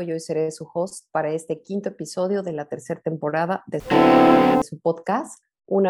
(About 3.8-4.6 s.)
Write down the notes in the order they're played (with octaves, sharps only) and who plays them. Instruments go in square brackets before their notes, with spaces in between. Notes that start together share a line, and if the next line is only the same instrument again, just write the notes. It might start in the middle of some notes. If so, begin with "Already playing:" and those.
[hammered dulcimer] D3 [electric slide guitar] F#3 B3 [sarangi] C4 [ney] E4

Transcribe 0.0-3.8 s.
y hoy seré su host para este quinto episodio de la tercera temporada de